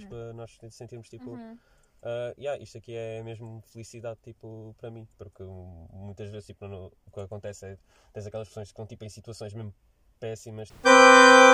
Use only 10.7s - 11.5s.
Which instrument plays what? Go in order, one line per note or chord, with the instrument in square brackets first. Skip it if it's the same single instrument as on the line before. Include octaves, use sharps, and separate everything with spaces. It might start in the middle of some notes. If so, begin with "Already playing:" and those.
[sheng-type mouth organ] C4 B4 D6 G6